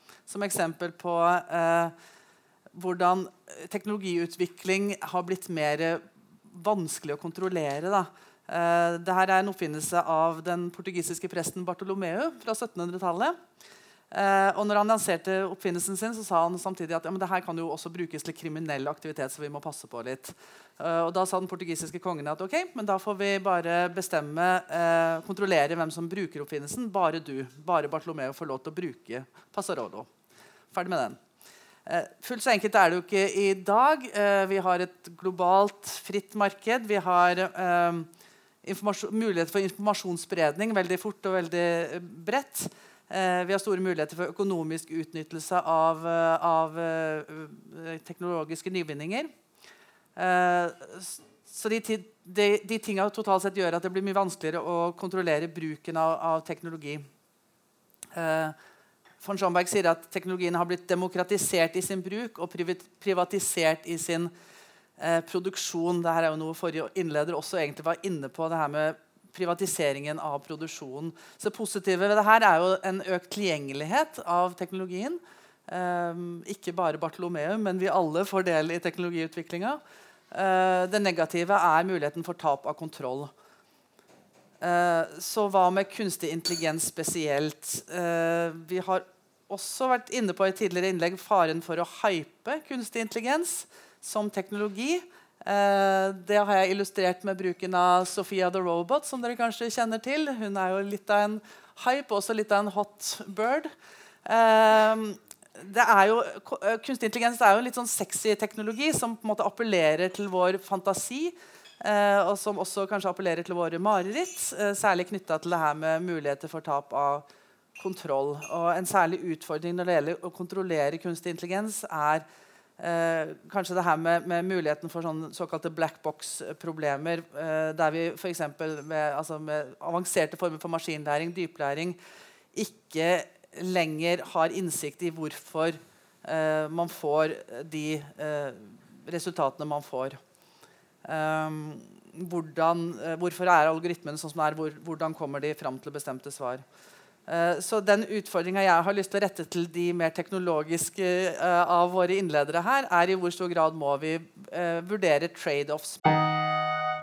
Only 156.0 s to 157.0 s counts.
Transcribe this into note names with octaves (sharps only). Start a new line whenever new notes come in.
D#3 D#5 F#5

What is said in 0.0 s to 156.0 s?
som eksempel på hvordan teknologiutvikling har blitt mer vanskelig å kontrollere. Da. Uh, Dette er en oppfinnelse av den portugisiske presten Bartolomeu fra 1700-tallet. Uh, og når han lanserte oppfinnelsen sin, så sa han samtidig at ja, men det her kan jo også brukes til kriminell aktivitet. så vi må passe på litt. Uh, og Da sa den portugisiske kongen at ok, men da får vi bare bestemme, uh, kontrollere hvem som bruker oppfinnelsen. Bare du. Bare Bartolomeo får lov til å bruke Passarolo. Ferdig med den. Eh, fullt så enkelt er det jo ikke i dag. Eh, vi har et globalt, fritt marked. Vi har muligheter mulighet for informasjonsspredning veldig fort og veldig bredt. vi har store muligheter for økonomisk utnyttelse av, av teknologiske nyvinninger. så de, de, de tingene totalt sett gjør at det blir mye vanskeligere å kontrollere bruken av, av teknologi. Von Schomberg sier at teknologien har blitt demokratisert i sin bruk og privatisert i sin eh, produksjon. Dette er jo noe forrige innleder også egentlig var inne på. det her med privatiseringen av produksjonen. Så positive ved det her er jo en økt tilgjengelighet av teknologien. Um, ikke bare Bartolomeum, men vi alle får del i teknologiutviklinga. Uh, det negative er muligheten for tap av kontroll. Uh, så hva med kunstig intelligens spesielt? Uh, vi har også vært inne på i tidligere innlegg faren for å hype kunstig intelligens som teknologi. Eh, det har jeg illustrert med bruken av Sofia the Robot, som dere kanskje kjenner til. Hun er jo litt av en hype, også litt av en hot bird. Eh, jo, eh, kunstig intelligens er jo en litt sånn sexy teknologi som på en måte appellerer til vår fantasi. Eh, og som også kanskje appellerer til våre mareritt, eh, særlig knytta til det her med muligheter for tap av kontroll. Og en særlig utfordring når det gjelder å kontrollere kunstig intelligens, er eh, kanskje det her med, med muligheten for såkalte black box-problemer. Eh, der vi f.eks. Med, altså med avanserte former for maskinlæring, dyplæring, ikke lenger har innsikt i hvorfor eh, man får de eh, resultatene man får. Um, hvordan, eh, hvorfor er algoritmene sånn som det er? Hvor, hvordan kommer de fram til bestemte svar? Eh, så den utfordringa jeg har lyst til å rette til de mer teknologiske uh, av våre innledere her, er i hvor stor grad må vi vurdere trade-offs